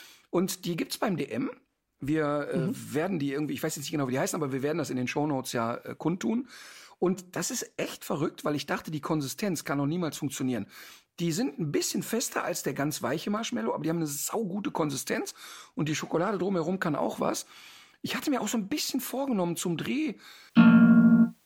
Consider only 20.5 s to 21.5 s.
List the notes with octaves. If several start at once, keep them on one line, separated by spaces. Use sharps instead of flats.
F3 A3 A#3